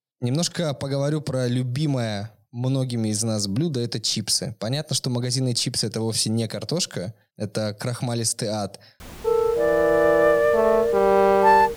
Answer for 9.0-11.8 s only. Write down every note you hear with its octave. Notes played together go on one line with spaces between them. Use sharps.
A4 A#4
E3 D5
A3
G3
A5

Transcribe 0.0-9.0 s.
Немножко поговорю про любимое многими из нас блюдо– это чипсы. Понятно, что магазинные чипсы– это вовсе не картошка, это крахмалистый ад.